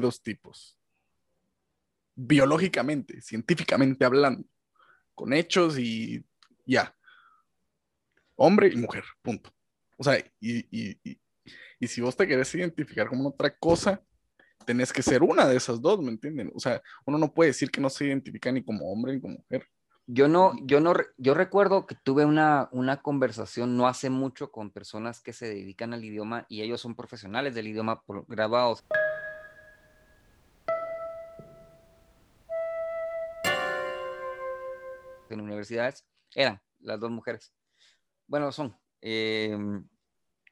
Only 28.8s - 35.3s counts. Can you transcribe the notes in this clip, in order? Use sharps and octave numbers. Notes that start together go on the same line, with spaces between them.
D#5 G#6
E5
E5
F#4 C5 D5 F5